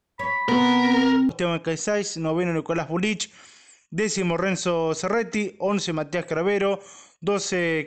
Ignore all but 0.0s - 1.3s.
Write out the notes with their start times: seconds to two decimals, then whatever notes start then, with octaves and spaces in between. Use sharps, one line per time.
0.19 C#5 B5
0.49 C3 B3 A#4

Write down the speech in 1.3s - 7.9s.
Esteban Caizais. Noveno Nicolás Bulich. Décimo Renzo Cerretti. Once Matías Cravero. 12